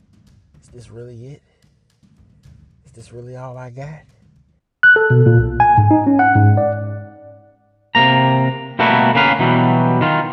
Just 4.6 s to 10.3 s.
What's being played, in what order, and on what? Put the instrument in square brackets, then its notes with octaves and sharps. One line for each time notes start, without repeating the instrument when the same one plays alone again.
[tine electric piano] F#6
A4
B2
A#2
B1
G#5
G#2
D#4
C#4
F#5
G#2
D5
[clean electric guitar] C3 A#3 A#5
B2 G3 A3 A#3 E4 F#4
A#3 C#4 B4 F5
B2 E3 F#3 G3
D#3 F4